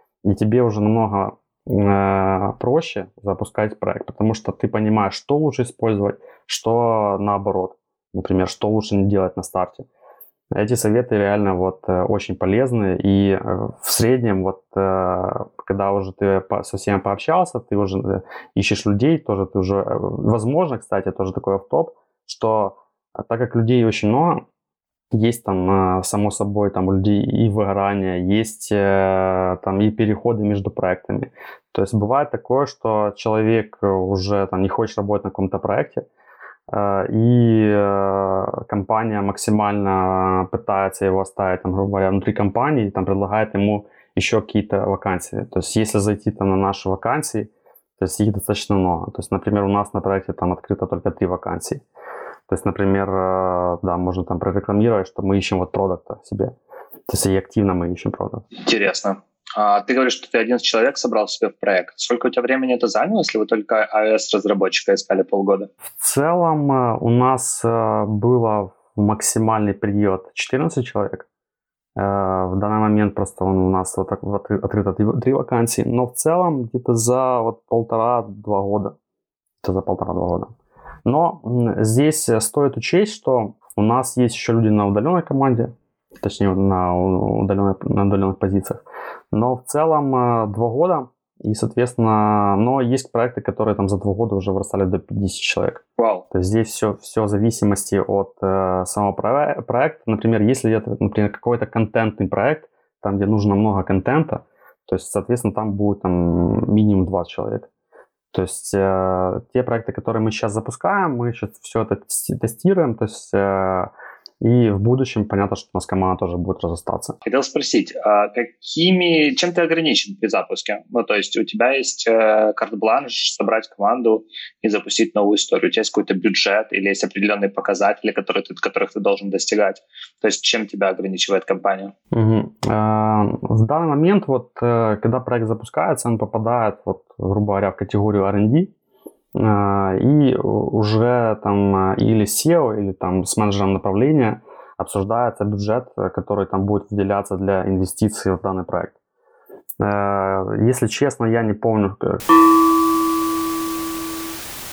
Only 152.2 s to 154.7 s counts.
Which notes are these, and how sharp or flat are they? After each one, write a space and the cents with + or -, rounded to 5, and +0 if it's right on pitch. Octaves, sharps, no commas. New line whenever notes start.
E4 -15 B5 +40 D6 -35